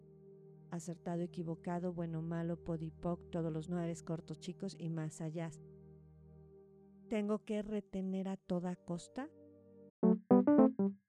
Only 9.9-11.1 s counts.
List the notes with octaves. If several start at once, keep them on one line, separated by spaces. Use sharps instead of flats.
F#3 A3
G3 B3
D4
A3 C4
G3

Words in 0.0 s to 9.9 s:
acertado, equivocado, bueno, malo, podipoc, todos los nueve cortos, chicos y más allá. Tengo que retener a toda costa